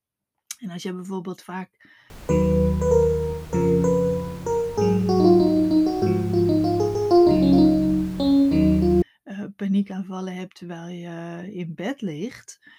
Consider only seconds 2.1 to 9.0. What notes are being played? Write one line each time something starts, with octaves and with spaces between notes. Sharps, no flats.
D#2 D#3 F#3 B4
B4
A#4
F2 C#3 F3 A#4
B4
A#4
G#2 F#3 G#4
F#4
D#4
F4
D#4
D#4
F#4
G#2 F3 F#4
F4
D#4
F4
G#4
G#4
F4
C#2 C#3 F#3 D#4
C#4
F4
D#4
C#4
D#2 D#3 F#3 D#4
F4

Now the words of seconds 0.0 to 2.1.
En als je bijvoorbeeld vaak